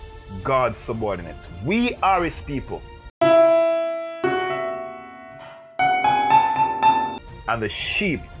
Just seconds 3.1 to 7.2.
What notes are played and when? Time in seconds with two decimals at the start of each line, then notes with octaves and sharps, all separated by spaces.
3.21 E4
4.24 F#4
4.50 E5
5.79 F#5
6.04 G#5
6.30 A5
6.56 A5
6.83 A5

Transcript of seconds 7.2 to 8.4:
and the sheep